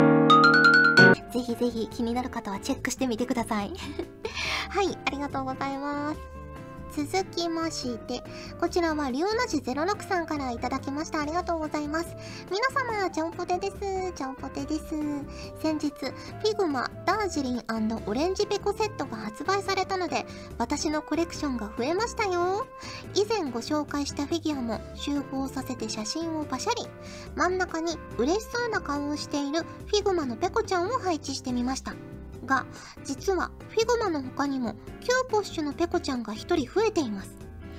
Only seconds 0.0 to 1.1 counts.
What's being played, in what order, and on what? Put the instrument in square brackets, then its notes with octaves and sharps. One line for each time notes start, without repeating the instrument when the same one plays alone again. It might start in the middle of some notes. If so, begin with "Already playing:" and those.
Already playing: [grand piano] D#3 A#3 C#4
[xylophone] D#6
F6
F#6
F6
F#6
F6
[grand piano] C3 F#3 A#3 [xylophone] F#6